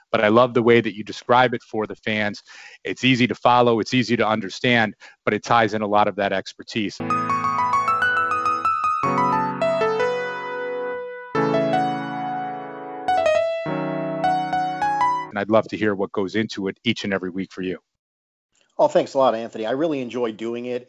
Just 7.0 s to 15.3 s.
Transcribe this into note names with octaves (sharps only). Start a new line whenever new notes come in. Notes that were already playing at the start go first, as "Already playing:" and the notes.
Already playing: A2 E3 B3
D#6
C#6
C#6
B5
C#6
E6
F#6
E6
D#6
D#6
E6
D#6
C#3 F#3 B3 C#6
B5
A5
E5
A4
B4
C#3 E3 A3 C#4 A4
E5
F#5
F#5
E5
D#5
E5
D#3 F#3 C#4
F#5
F#5
G#5
B5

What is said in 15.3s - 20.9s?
And I'd love to hear what goes into it each and every week for you. Oh, thanks a lot, Anthony. I really enjoy doing it.